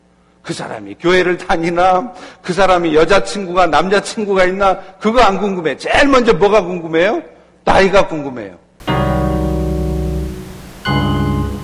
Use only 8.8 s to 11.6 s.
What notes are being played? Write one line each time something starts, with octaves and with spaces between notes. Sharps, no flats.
C2 D#3 F#3 G3 F#4
C#2 G2 G#4 C6 F#6